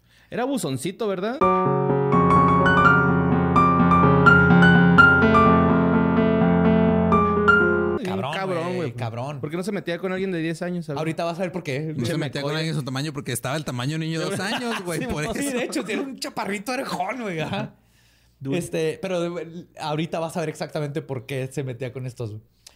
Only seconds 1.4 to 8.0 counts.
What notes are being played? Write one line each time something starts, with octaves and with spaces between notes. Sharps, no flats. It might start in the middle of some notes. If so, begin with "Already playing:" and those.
F#3 D6
C#3
C#3
F2 C#6
C#6
C#3
C#6
F#3
F#6
D6
C#3 F6
F2
F2
F2 D6
F2
D6
C#3
F2 F6
F2
F#6
F2
F2 F6
A3
D6
F2
F2
A3
A3
F2
A3
F2
G#3 D6
G#3
F6
F3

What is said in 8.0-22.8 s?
Un Cabrón, cabrón, güey, güey. cabrón. ¿Por qué no se metía con alguien de 10 años? sabes? Ahorita vas a ver por qué. No se metía me con alguien de su tamaño porque estaba el tamaño niño de dos años, güey. Sí, por no, eso. Sí, de hecho, tiene un chaparrito orejón, güey. Este, pero de- ahorita vas a ver exactamente por qué se metía con estos. güey.